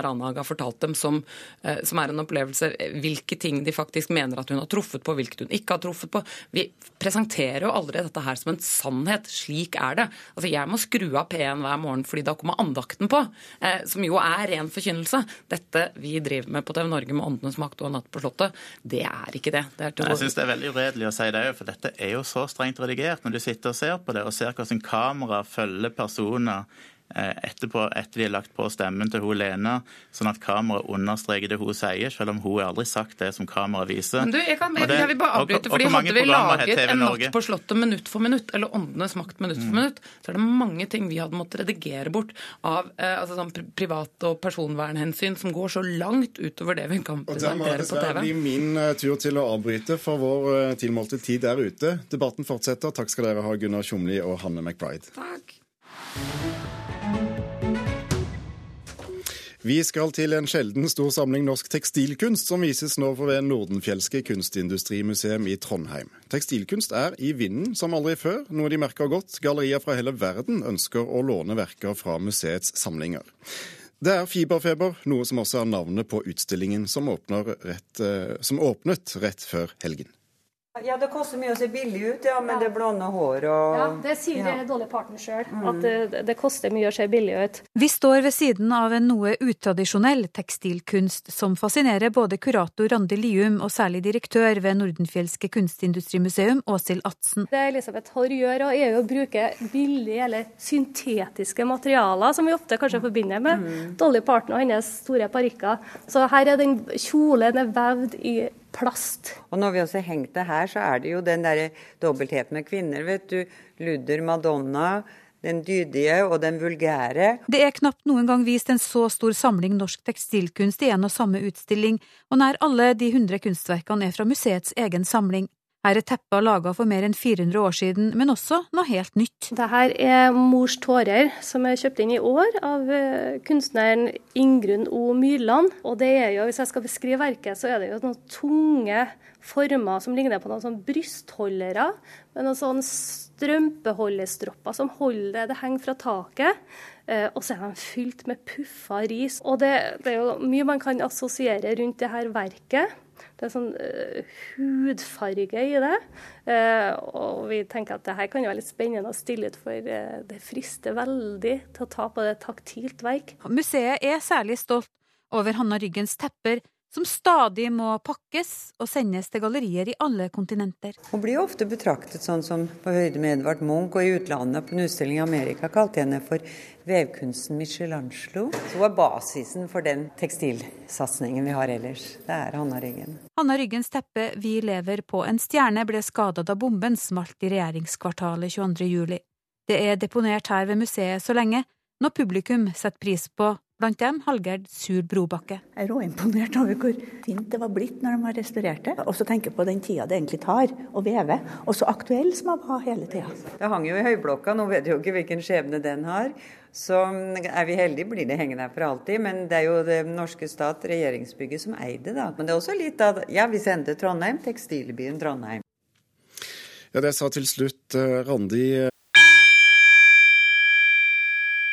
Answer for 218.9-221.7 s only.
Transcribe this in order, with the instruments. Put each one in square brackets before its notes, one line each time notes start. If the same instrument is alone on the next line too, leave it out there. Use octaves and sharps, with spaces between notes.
[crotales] G#6 D7 G7